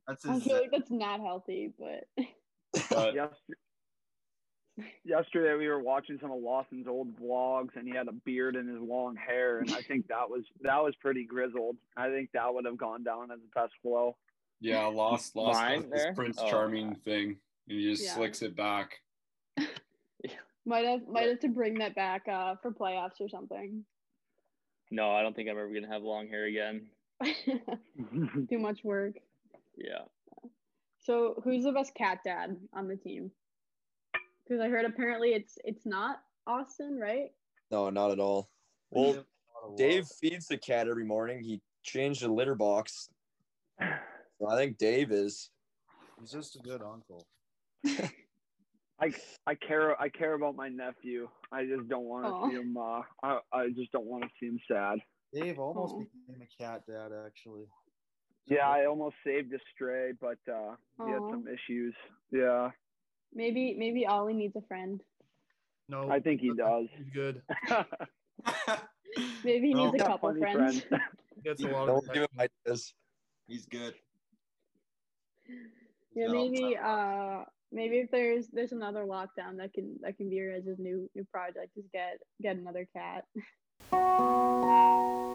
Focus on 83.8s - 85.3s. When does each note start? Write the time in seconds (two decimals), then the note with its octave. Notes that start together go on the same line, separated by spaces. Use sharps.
83.92 F#4
84.19 B3
84.62 A#5